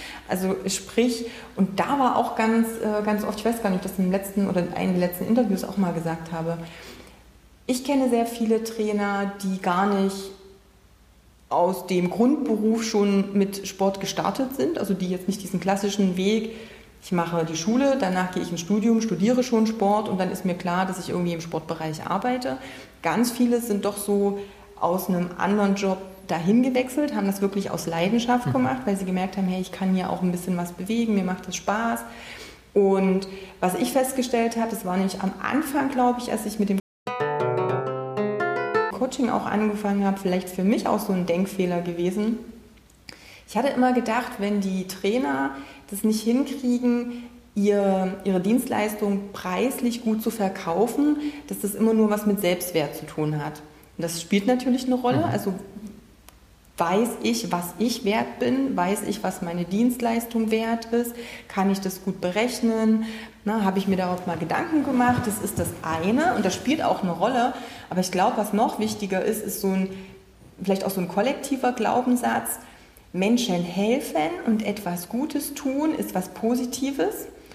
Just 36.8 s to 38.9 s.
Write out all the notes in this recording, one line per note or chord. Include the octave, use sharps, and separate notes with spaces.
B3
D3
B2
F#3
C3
C4
G#3
F4
B4
A4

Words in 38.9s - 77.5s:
Coaching auch angefangen habe, vielleicht für mich auch so ein Denkfehler gewesen. Ich hatte immer gedacht, wenn die Trainer das nicht hinkriegen, ihr, ihre Dienstleistung preislich gut zu verkaufen, dass das immer nur was mit Selbstwert zu tun hat. Und das spielt natürlich eine Rolle. Mhm. Also weiß ich, was ich wert bin, weiß ich, was meine Dienstleistung wert ist, kann ich das gut berechnen, habe ich mir darauf mal Gedanken gemacht, das ist das eine. Und das spielt auch eine Rolle, aber ich glaube, was noch wichtiger ist, ist so ein, vielleicht auch so ein kollektiver Glaubenssatz, Menschen helfen und etwas Gutes tun ist was Positives